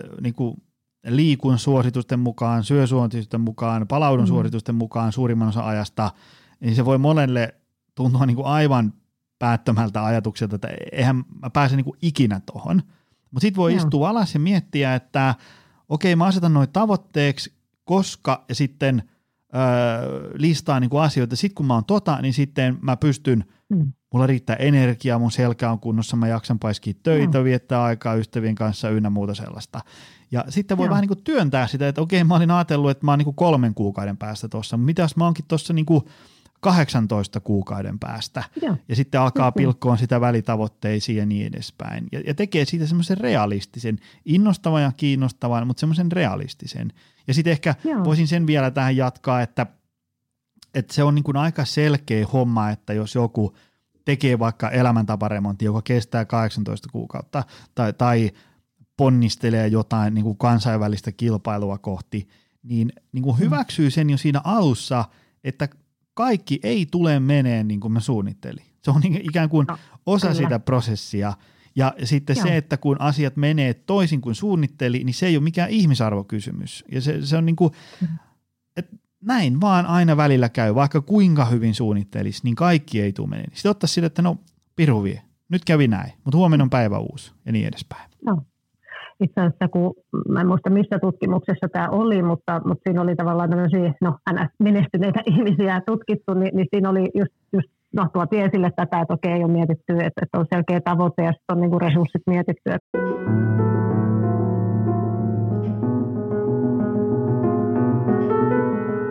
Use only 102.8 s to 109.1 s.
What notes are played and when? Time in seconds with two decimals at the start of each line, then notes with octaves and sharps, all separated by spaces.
102.94 F#3 B4
103.10 F#3
103.26 A2
103.43 A2
103.58 F#3 A4
103.74 F#3
103.90 A2 F#4
104.06 A2
104.23 F#3 F4
104.38 F#3
104.55 A2
104.71 A2
104.86 F#3 F4
105.02 F#3
105.19 A2
105.34 A2
105.51 G#3
105.67 G#3
105.83 B2
106.00 B2
106.16 G#3
106.31 G#3
106.47 B2
106.63 B2
106.80 G#3
106.95 G#3
107.12 B2
107.28 B2
107.43 G#3 F4
107.59 G#3
107.75 B2
107.92 B2
108.08 G#3 F#4
108.24 G#3
108.30 A4
108.41 B2
108.51 B4
108.56 B2
108.73 G#3
108.89 G#3